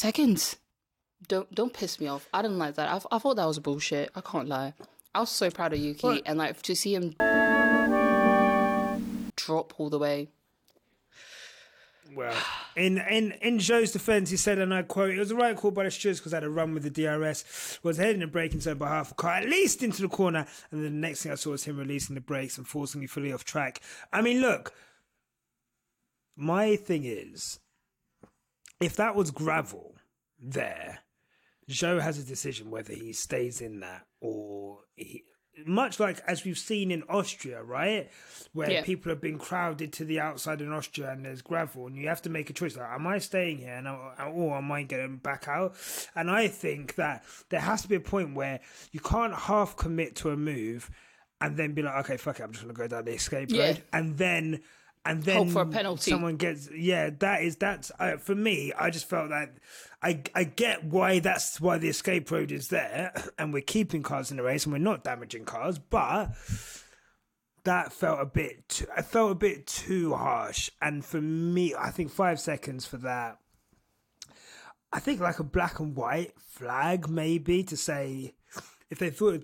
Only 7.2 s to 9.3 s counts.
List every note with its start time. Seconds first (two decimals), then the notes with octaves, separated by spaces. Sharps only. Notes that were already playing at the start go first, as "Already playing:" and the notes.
Already playing: A#3 C#4 D4 E4 A4 C#5 E5 A5
7.34 A#3 D4
7.47 A3 C#4
7.60 A#3 D4
7.73 A#3 D4
7.86 A#3 D4 G4 D5 G5 C#6
7.99 A3 C#4
8.12 G3 A#3
8.25 G3 A#3